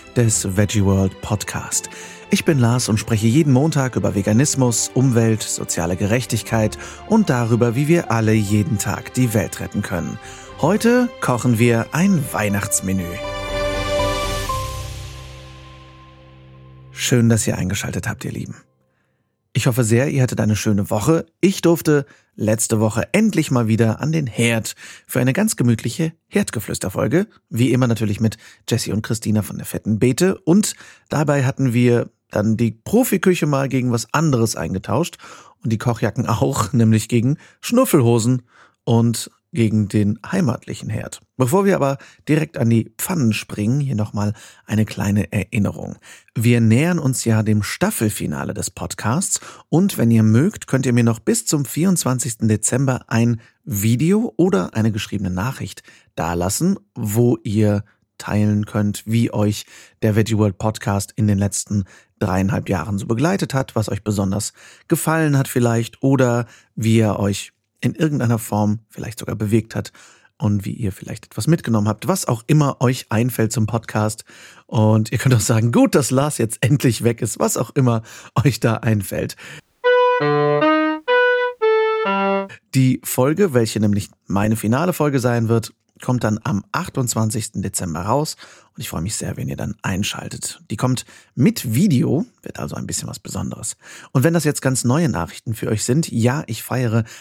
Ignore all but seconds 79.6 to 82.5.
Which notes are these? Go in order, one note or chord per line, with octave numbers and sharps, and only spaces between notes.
B4
D3
D#4
B4
A4
G3